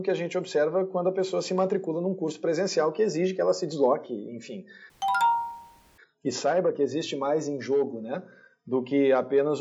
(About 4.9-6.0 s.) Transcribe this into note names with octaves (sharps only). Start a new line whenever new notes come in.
G5
B5
F6
A#5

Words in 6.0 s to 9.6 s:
e saiba que existe mais em jogo, né, do que apenas